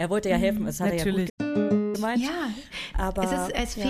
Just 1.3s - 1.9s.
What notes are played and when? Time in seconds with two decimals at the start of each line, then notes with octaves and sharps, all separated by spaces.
1.40 D4
1.55 G#3
1.71 G#3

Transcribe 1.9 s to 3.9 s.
gemeint. Mhm. Ja, aber es, ist, es ja.